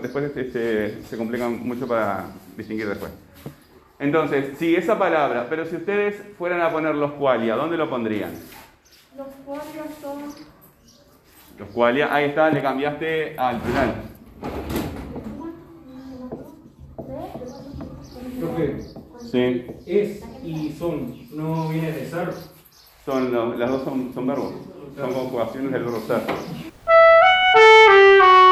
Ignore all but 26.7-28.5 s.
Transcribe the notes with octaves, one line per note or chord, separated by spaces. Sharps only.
E5
F#5
A4
G4
F#4